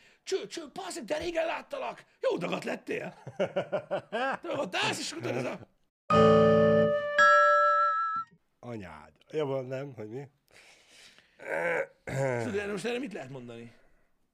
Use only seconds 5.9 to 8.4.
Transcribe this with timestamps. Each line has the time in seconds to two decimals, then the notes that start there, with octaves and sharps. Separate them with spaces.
6.10 A1 D2 A2 D5 D#6
7.19 A#5 E6 G#6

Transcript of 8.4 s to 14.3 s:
Anyád. Ja, van, nem, hogy mi? Tudod, erre most erre mit lehet mondani?